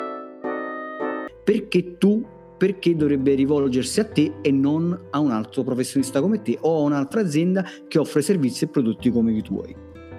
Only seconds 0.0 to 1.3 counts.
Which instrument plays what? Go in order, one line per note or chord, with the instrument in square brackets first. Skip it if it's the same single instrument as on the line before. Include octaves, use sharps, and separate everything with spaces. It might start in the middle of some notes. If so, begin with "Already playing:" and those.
Already playing: [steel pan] C4 D#4 F#4 A4 D5 [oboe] E5
[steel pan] C4 D#4 F#4 A4 D5 [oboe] D#5
[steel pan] C4 D#4 F#4 A4 D5